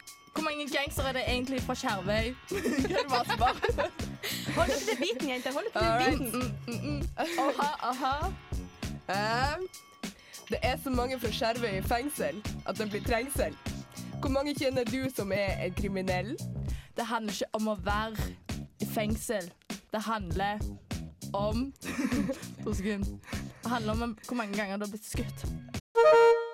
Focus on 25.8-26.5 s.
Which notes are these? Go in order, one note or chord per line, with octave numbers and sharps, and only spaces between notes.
A#4
D#5
A#4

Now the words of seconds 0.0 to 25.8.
hvor mange gangstere er det egentlig fra Skjervøy? Hold dere til biten, jenter. Hold dere til biten. Mm, mm, mm. Aha, aha. Eh, det er så mange fra Skjervøy i fengsel at det blir trengsel. Hvor mange kjenner du som er en kriminell? Det handler ikke om å være i fengsel. Det handler om To sekunder. Det handler om hvor mange ganger du har blitt skutt.